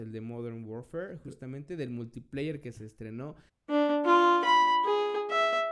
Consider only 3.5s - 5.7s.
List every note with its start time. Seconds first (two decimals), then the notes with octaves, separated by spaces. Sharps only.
3.70 D4
4.05 F4
4.44 B5
4.85 G#4
5.30 E5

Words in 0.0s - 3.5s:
El de Modern Warfare, justamente del multiplayer que se estrenó.